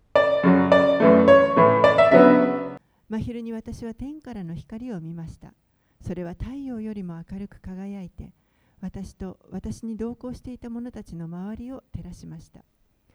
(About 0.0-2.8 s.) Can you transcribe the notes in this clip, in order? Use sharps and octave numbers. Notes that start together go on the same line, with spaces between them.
D5
F#2 C#3 F#3
D5
F#2 E3 A3
C#5
A2 E3 A3
D5
E5
C#3 F#3 B3 D4 E5